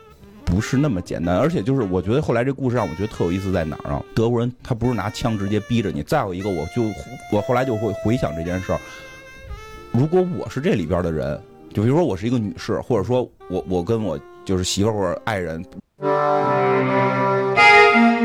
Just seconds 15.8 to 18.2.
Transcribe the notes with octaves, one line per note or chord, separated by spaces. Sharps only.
D3 G3
C3
G3
G#4 A#4 F5
A#3